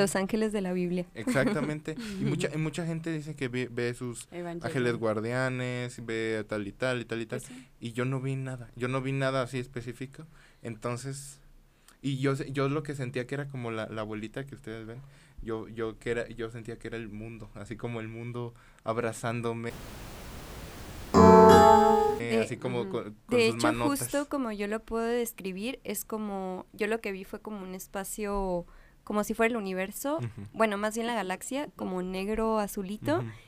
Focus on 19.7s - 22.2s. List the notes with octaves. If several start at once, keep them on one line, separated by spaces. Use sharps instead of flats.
F#2 A3
G#4 A4